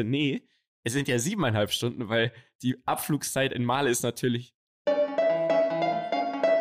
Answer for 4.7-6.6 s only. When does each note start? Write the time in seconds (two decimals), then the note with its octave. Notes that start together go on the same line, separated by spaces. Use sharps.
4.87 C#4 D5
5.08 C#4
5.18 E5
5.30 E3
5.50 C#4 E5
5.70 E3
5.82 F5
5.92 A3
6.12 C#4 F5
6.33 C#4
6.43 E5